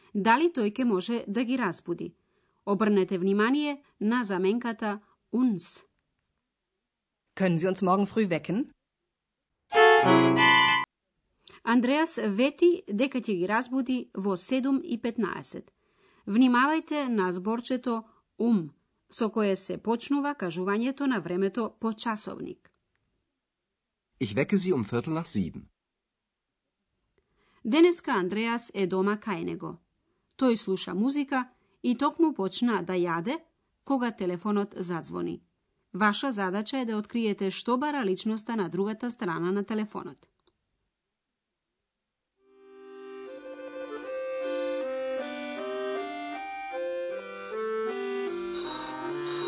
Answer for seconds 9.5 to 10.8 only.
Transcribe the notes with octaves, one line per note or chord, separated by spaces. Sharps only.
F#4 G#4 A4 F5 G#5
C3 F#3 E4 G#4
A5 B5 C6 D6 F#6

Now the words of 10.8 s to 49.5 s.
Андреас вети дека ќе ги разбуди во 7.15. Внимавајте на зборчето ум, со кое се почнува кажувањето на времето по часовник. Ich wecke Sie um Viertel nach sieben. Денеска Андреас е дома кај него. Тој слуша музика и токму почна да јаде кога телефонот задзвони. Ваша задача е да откриете што бара личноста на другата страна на телефонот.